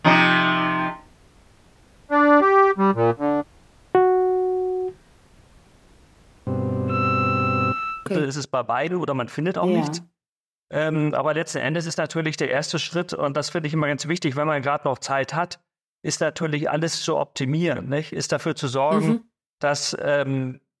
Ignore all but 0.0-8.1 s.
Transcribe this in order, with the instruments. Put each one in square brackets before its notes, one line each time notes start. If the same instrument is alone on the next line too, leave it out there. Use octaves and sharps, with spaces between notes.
[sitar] C3 F3 D#4
[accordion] D4
G4
G3
A#2
D3
[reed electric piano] F#4
[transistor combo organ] G2 B2 C4
[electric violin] E6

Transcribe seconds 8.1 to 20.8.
Drittel ist es bei beiden oder man findet auch ja. nichts. Ähm, aber letzten Endes ist natürlich der erste Schritt, und das finde ich immer ganz wichtig, wenn man gerade noch Zeit hat, ist natürlich alles zu optimieren, nicht? ist dafür zu sorgen, mhm. dass ähm,